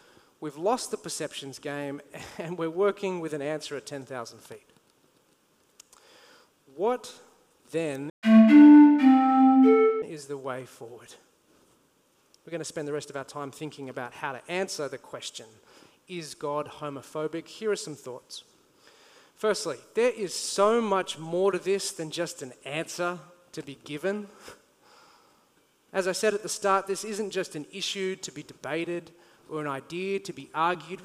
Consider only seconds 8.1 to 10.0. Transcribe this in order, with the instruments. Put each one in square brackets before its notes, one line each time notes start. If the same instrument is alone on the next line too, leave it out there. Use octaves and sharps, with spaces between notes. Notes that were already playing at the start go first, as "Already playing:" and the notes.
[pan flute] A3
D4
C4
A4